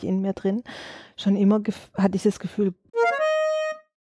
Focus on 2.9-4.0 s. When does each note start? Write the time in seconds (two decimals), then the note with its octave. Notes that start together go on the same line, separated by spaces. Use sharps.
2.96 A#4
3.04 F5
3.11 C#5
3.19 D#5